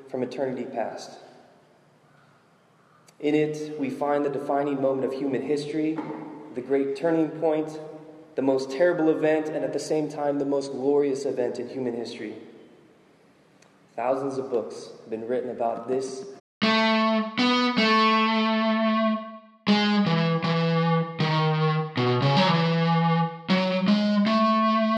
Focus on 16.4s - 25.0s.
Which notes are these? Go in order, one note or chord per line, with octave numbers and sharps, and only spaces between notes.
A3
B3
A3
G#3
E3
E3
D#3
B2
C#3
F#3
E3
F#3
G#3
A3